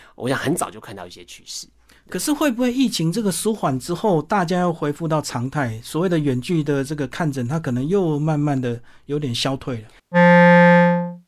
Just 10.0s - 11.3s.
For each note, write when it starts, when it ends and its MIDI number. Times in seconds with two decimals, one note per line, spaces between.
10.15 11.16 53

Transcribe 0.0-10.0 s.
我想很早就看到一些趋势。可是会不会疫情这个舒缓之后，大家又恢复到常态？所谓的远距的这个看诊，它可能又慢慢的有点消退了。